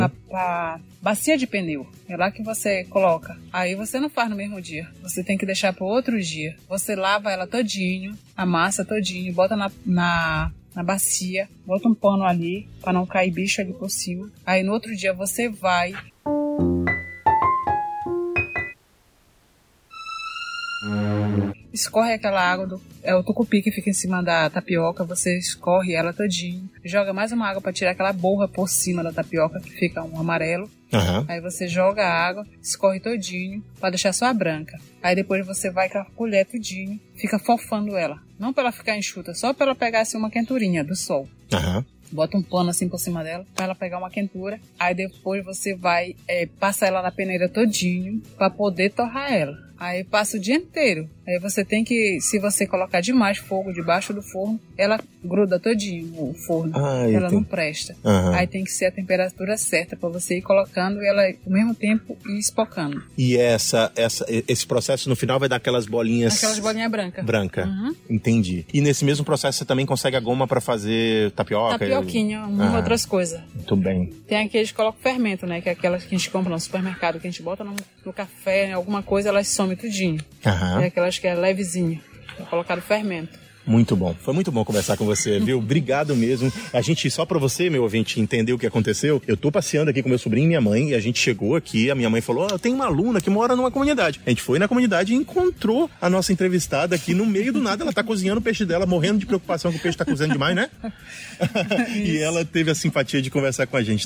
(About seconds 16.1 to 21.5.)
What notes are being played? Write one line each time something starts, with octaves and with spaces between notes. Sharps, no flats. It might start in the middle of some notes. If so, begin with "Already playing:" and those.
D4
F2
B6
A5
C6
G#5
F4
D#7
B6
E6
F6
G#2
G2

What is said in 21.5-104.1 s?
escorre aquela água do é o tucupi que fica em cima da tapioca, você escorre ela todinho, joga mais uma água pra tirar aquela borra por cima da tapioca que fica um amarelo. Aham. Aí você joga a água, escorre todinho, pra deixar só a branca. Aí depois você vai com a colher tudinho, fica fofando ela. Não pra ela ficar enxuta, só pra ela pegar assim uma quenturinha do sol. Aham. Bota um pano assim por cima dela, pra ela pegar uma quentura. Aí depois você vai é, passar ela na peneira todinho, pra poder torrar ela. Aí passa o dia inteiro. Aí você tem que, se você colocar demais fogo debaixo do forno, ela gruda todinho o forno. Ah, ela não presta. Aham. Aí tem que ser a temperatura certa pra você ir colocando ela ao mesmo tempo e espocando. E essa, essa, esse processo no final vai dar aquelas bolinhas. Aquelas bolinhas brancas. branca. Uhum. Entendi. E nesse mesmo processo você também consegue a goma pra fazer tapioca? Tapioquinha, uma Ah. outras coisas. Muito bem. Tem aqueles que colocam fermento, né? Que é aquelas que a gente compra no supermercado, que a gente bota no, no café, em alguma coisa, elas somem tudinho. Aham. É aquelas que é levezinha. Então, colocaram fermento. Muito bom. Foi muito bom conversar com você, viu? Obrigado mesmo. A gente, só pra você, meu ouvinte, entender o que aconteceu, eu tô passeando aqui com meu sobrinho e minha mãe, e a gente chegou aqui, a minha mãe falou, ó, tem uma aluna que mora numa comunidade. A gente foi na comunidade e encontrou a nossa entrevistada aqui no meio do nada. Ela tá cozinhando o peixe dela, morrendo de preocupação que o peixe tá cozinhando demais, né? e ela teve a simpatia de conversar com a gente.